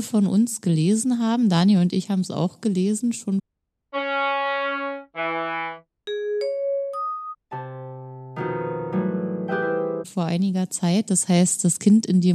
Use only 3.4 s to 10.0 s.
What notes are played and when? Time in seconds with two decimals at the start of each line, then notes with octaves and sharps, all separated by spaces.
3.94 C#4
5.16 E3
6.07 G#4
6.41 C#5
6.93 D#6
7.51 C3 A5
8.36 F2 B2 D#3
8.92 A2 E3 F#3 G3
9.48 G4 G#4 B4 E5 G5
9.62 E4 C5